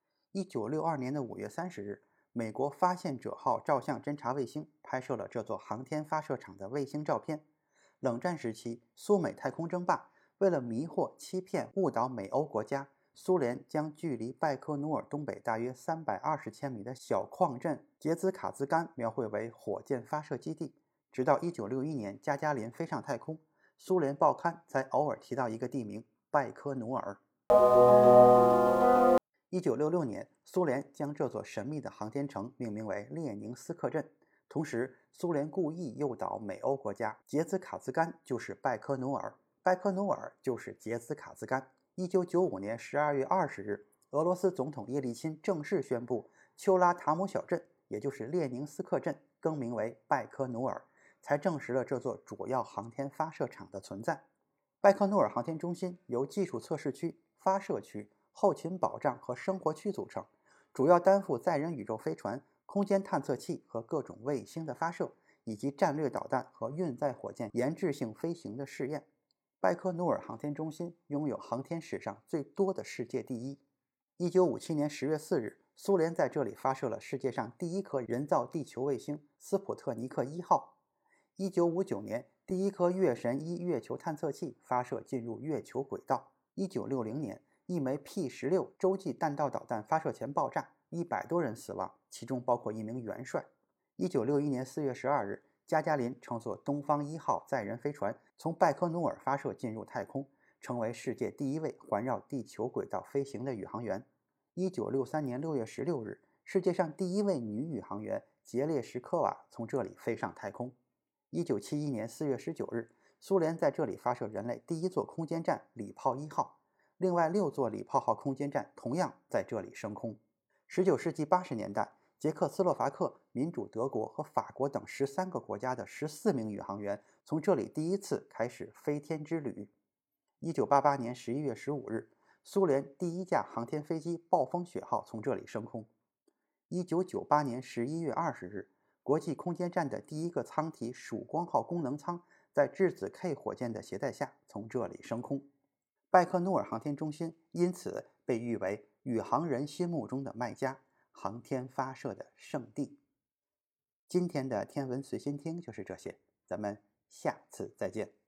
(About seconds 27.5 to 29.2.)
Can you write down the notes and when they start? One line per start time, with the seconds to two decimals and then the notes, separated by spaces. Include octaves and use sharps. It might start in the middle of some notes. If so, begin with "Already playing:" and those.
Already playing: G#3 B3
27.58 B2
27.73 B2
27.88 G#3
28.03 B2
28.18 B3
28.34 F4
28.50 F4
28.66 F3
28.80 B3
28.95 F3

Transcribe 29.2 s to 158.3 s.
一九六六年，苏联将这座神秘的航天城命名为列宁斯克镇，同时，苏联故意诱导美欧国家，杰兹卡兹干就是拜科努尔，拜科努尔就是杰兹卡兹干。一九九五年十二月二十日。俄罗斯总统叶利钦正式宣布，丘拉塔姆小镇，也就是列宁斯克镇，更名为拜科努尔，才证实了这座主要航天发射场的存在。拜科努尔航天中心由技术测试区、发射区、后勤保障和生活区组成，主要担负载人宇宙飞船、空间探测器和各种卫星的发射，以及战略导弹和运载火箭研制性飞行的试验。拜科努尔航天中心拥有航天史上最多的世界第一。一九五七年十月四日，苏联在这里发射了世界上第一颗人造地球卫星斯普特尼克一号。一九五九年，第一颗月神一月球探测器发射进入月球轨道。一九六零年，一枚 P 十六洲际弹道导弹发射前爆炸，一百多人死亡，其中包括一名元帅。一九六一年四月十二日，加加林乘坐东方一号载人飞船从拜科努尔发射进入太空。成为世界第一位环绕地球轨道飞行的宇航员。一九六三年六月十六日，世界上第一位女宇航员杰列什科娃从这里飞上太空。一九七一年四月十九日，苏联在这里发射人类第一座空间站礼炮一号。另外六座礼炮号空间站同样在这里升空。十九世纪八十年代，捷克斯洛伐克、民主德国和法国等十三个国家的十四名宇航员从这里第一次开始飞天之旅。一九八八年十一月十五日，苏联第一架航天飞机“暴风雪号”从这里升空。一九九八年十一月二十日，国际空间站的第一个舱体“曙光号”功能舱在质子 K 火箭的携带下从这里升空。拜克努尔航天中心因此被誉为宇航人心目中的卖家，航天发射的圣地。今天的天文随心听就是这些，咱们下次再见。